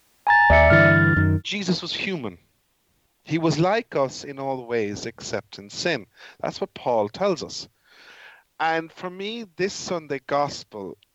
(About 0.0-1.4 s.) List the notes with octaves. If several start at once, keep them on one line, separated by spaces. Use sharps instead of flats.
G#5 A#5 A6
D#2 D5 E5 C#7
G2 D3 E3 F6 A6
F#2 D#3